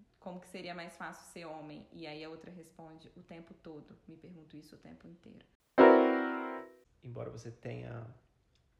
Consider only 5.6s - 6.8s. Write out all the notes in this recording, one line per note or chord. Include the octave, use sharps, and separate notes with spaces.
C4 E4 F#4 A#4 B4 D5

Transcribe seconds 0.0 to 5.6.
como que seria mais fácil ser homem? E aí a outra responde o tempo todo. Me pergunto isso o tempo inteiro.